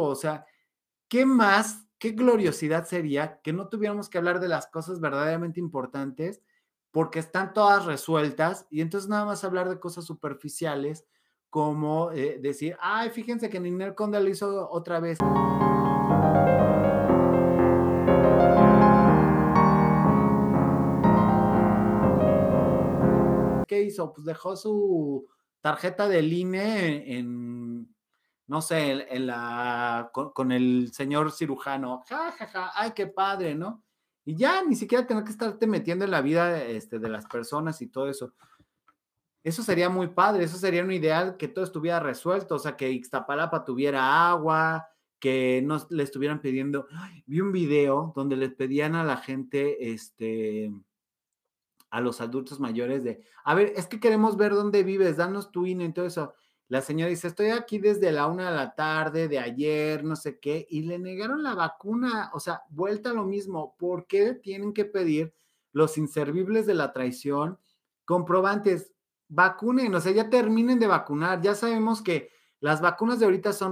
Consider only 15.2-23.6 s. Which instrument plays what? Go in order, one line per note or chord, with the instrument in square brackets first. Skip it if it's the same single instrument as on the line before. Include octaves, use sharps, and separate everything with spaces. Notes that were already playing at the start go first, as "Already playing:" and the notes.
Already playing: [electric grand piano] D#2 C#3 G3 G#5 C6
A#5 C#6
D#2 C#3 G3 G#5 C6
G#5 C6
G#1 G2 D#3 F5 G#5
D#5 G5
C#5 F5
C5 D#5
G#1 G2 D#3 C5 D#5
C#5
F2 C3 F3 C#5
C5
F2 C3 F3
C#2 C3 F3 G#3 C#5
C5 D#5
C#5 F5
C#2 C3 F3 G#3 G#5 C6
G#5 C6
D#2 D#3 G3
D#2 D#3 G3 A#5 C#6
F2 C#3 G#3
F2 C#3 G#3
A#1 G#2 F3 G#3 A#5
C6
G5 A#5
A#1 G#2 F3 G#3
G1 F2 C#3 G3 C5
D#5
C#5
G1 F2 C#3 G3 C5
C#2 C3 F3 G#3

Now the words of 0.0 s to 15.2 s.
O sea, ¿qué más, qué gloriosidad sería que no tuviéramos que hablar de las cosas verdaderamente importantes porque están todas resueltas y entonces nada más hablar de cosas superficiales como eh, decir, ay, fíjense que Ninel Conde lo hizo otra vez.